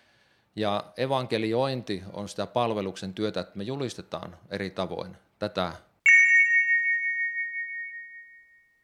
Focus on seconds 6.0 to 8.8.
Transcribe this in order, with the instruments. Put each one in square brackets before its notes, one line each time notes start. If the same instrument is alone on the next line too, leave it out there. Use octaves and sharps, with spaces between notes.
[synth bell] A#6 C#7